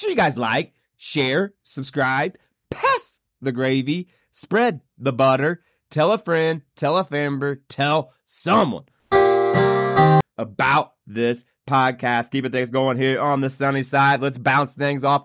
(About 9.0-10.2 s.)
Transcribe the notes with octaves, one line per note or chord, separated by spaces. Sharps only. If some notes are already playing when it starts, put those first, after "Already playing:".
A#2 A#3 G4
C3 G3 A#3
D#3 C4 D#4 G4